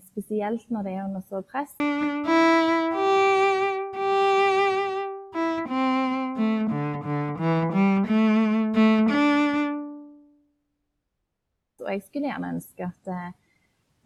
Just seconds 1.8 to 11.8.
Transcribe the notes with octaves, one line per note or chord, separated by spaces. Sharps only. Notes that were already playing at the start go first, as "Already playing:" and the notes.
Already playing: D4
E4
G4
G4
E4
C4
A3
D3
D3
E3
G3
A3
A3
D4